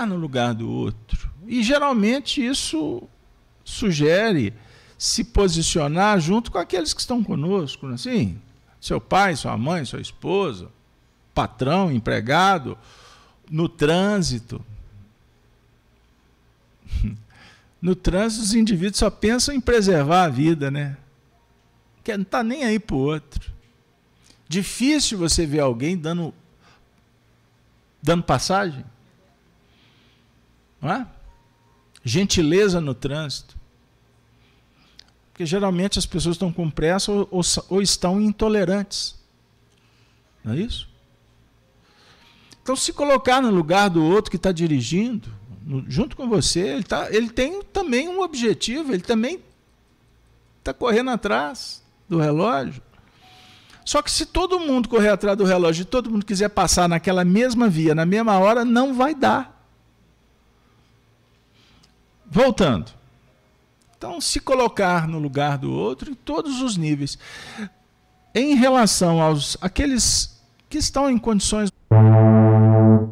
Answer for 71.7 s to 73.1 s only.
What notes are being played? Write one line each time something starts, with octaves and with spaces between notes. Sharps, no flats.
A2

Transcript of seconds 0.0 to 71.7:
no lugar do outro. E geralmente isso sugere se posicionar junto com aqueles que estão conosco, é assim, seu pai, sua mãe, sua esposa, patrão, empregado, no trânsito, no trânsito, os indivíduos só pensam em preservar a vida, né? Que não está nem aí para o outro. Difícil você ver alguém dando, dando passagem. Não é? Gentileza no trânsito. Porque geralmente as pessoas estão com pressa ou, ou, ou estão intolerantes. Não é isso? Então, se colocar no lugar do outro que está dirigindo, no, junto com você, ele, tá, ele tem também um objetivo, ele também está correndo atrás do relógio. Só que se todo mundo correr atrás do relógio e todo mundo quiser passar naquela mesma via, na mesma hora, não vai dar. Voltando. Então, se colocar no lugar do outro em todos os níveis. Em relação aos aqueles que estão em condições